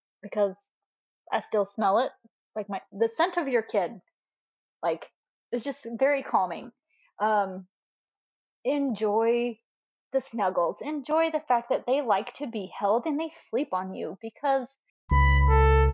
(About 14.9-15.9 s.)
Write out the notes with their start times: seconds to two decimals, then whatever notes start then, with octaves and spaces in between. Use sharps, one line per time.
15.11 C#2 B5
15.49 A4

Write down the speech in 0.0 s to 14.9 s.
because I still smell it. Like my the scent of your kid, like it's just very calming. Um, enjoy the snuggles. Enjoy the fact that they like to be held and they sleep on you because